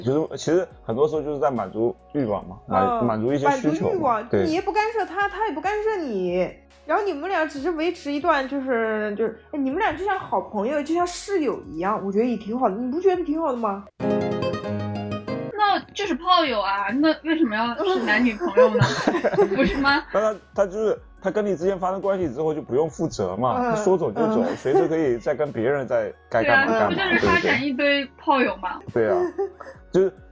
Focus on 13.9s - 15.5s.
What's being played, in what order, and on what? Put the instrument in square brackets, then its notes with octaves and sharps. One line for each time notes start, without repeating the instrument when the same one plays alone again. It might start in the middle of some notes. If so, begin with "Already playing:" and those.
[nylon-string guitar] C3 F3 G#3 C4
D#5
F5
D#5
C5
D#5
G#2 G#3 C5
D#5
F5
D#5
C3 D#3 A#3 C5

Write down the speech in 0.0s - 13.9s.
就是其实很多时候就是在满足欲望嘛，满、足一些需求嘛欲望，对你也不干涉他，他也不干涉你，然后你们俩只是维持一段就是就是，哎你们俩就像好朋友，就像室友一样，我觉得也挺好的，你不觉得挺好的吗？